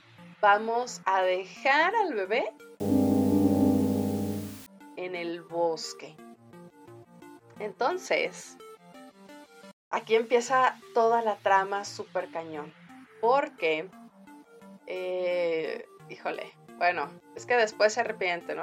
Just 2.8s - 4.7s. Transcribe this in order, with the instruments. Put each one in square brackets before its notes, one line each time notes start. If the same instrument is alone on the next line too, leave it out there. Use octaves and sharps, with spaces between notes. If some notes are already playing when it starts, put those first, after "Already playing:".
Already playing: [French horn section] G2 D#3 G#3
[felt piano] C4 D4
C4 D4
D4
C#4
C4 D4